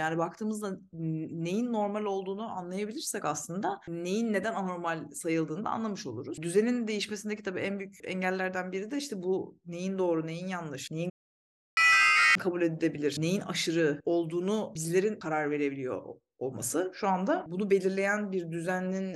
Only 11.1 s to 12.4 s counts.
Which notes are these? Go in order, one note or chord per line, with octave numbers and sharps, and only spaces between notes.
E6 B6 D7 D#7
D#6 G6 C7
E6
F6 A#6 C#7